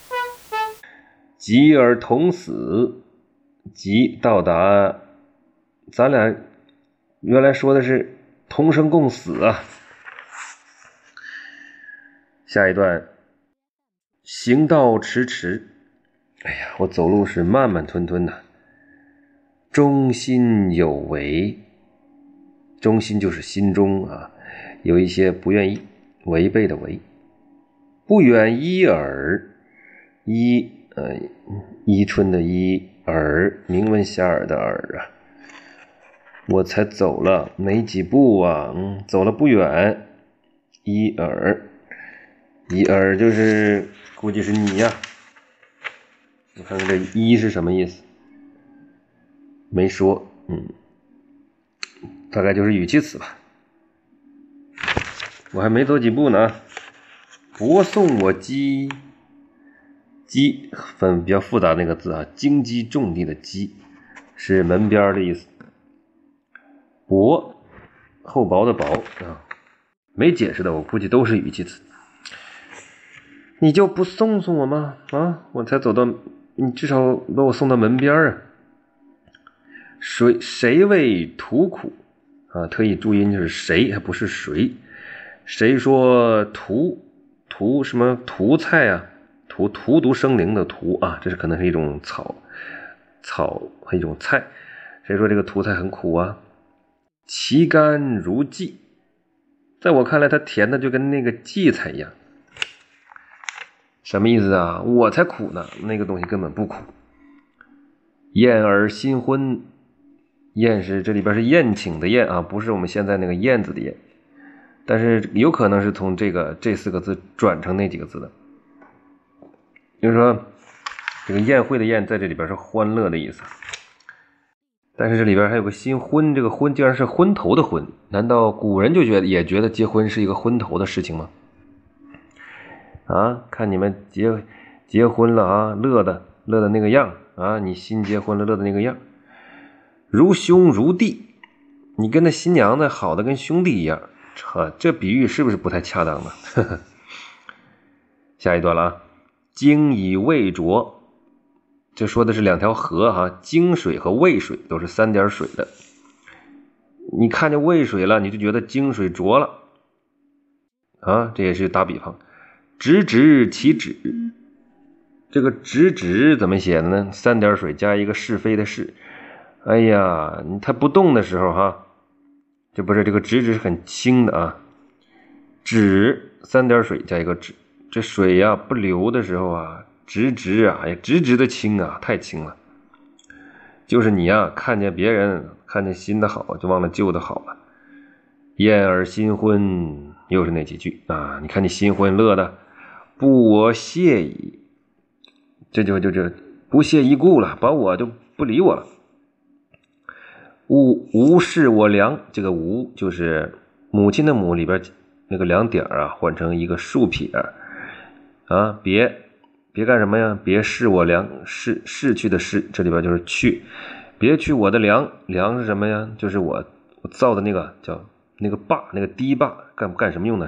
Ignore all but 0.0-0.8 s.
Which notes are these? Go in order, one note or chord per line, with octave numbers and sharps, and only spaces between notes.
B4
A4